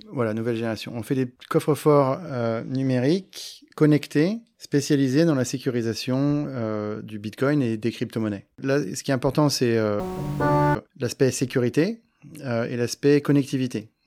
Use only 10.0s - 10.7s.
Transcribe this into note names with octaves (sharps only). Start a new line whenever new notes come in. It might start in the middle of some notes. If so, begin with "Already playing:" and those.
Already playing: F#3
G1
D2 D4